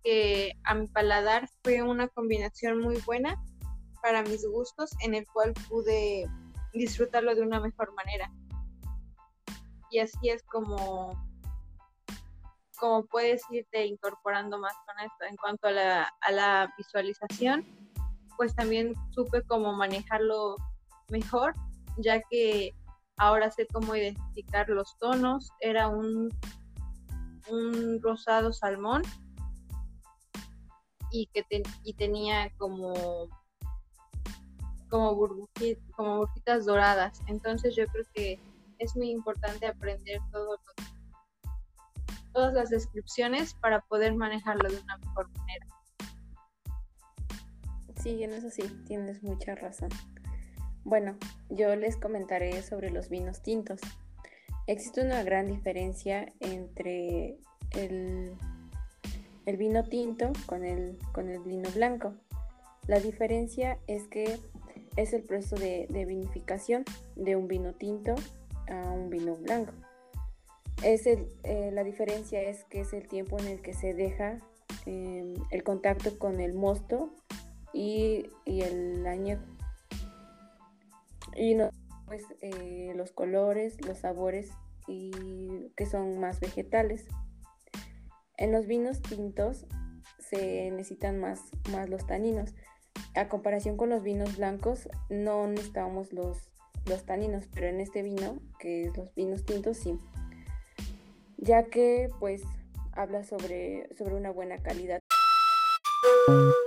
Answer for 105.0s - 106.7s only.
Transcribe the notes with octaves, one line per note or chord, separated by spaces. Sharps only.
E6
D6
B4
C#3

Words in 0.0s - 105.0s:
que a mi paladar fue una combinación muy buena para mis gustos en el cual pude disfrutarlo de una mejor manera. Y así es como como puedes irte incorporando más con esto. En cuanto a la, a la visualización, pues también supe cómo manejarlo mejor, ya que ahora sé cómo identificar los tonos. Era un, un rosado salmón y que y tenía como como, como burbujitas doradas. Entonces yo creo que es muy importante aprender todo lo todas las descripciones para poder manejarlo de una mejor manera. Sí, en eso sí, tienes mucha razón. Bueno, yo les comentaré sobre los vinos tintos. Existe una gran diferencia entre el, el vino tinto con el, con el vino blanco. La diferencia es que es el proceso de vinificación de un vino tinto a un vino blanco. Es eh, la diferencia es que es el tiempo en el que se deja em, el contacto con el mosto y, el año y no, pues, eh, los colores, los sabores y que son más vegetales. En los vinos tintos se necesitan más, más los taninos. A comparación con los vinos blancos no necesitamos los, los taninos, pero en este vino, que es los vinos tintos, sí ya que pues habla sobre, sobre una buena calidad